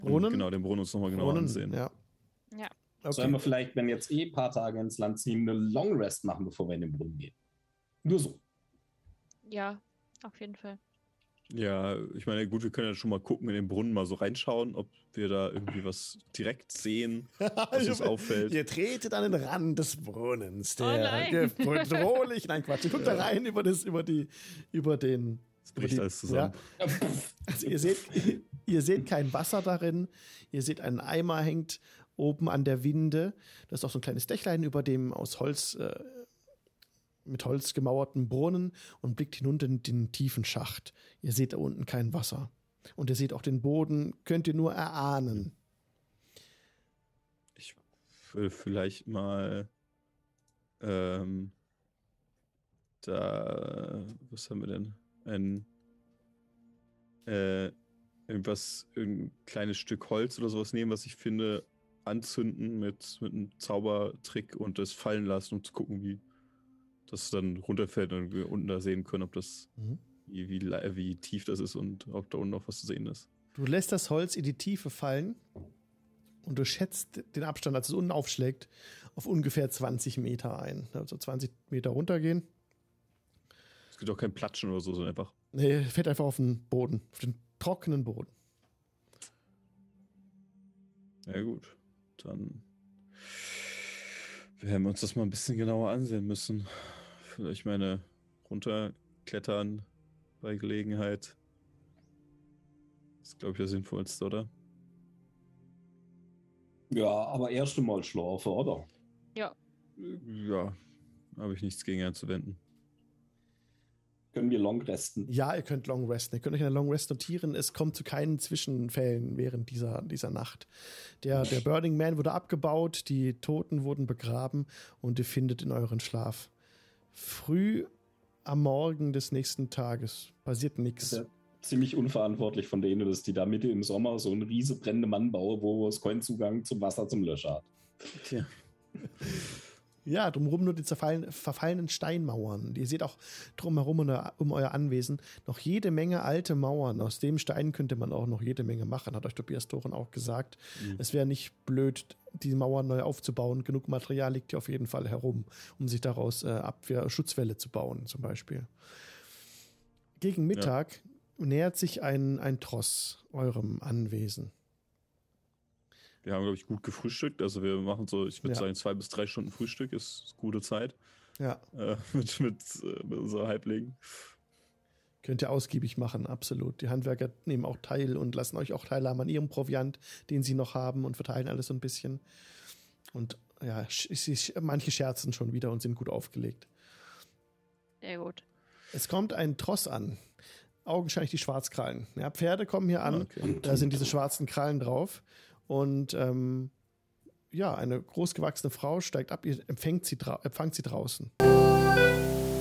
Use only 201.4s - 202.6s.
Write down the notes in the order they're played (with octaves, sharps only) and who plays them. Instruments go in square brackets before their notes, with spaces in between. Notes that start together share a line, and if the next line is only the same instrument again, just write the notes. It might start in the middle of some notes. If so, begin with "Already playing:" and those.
Already playing: [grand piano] C2 C3 E3 [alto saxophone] G4
[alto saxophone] B4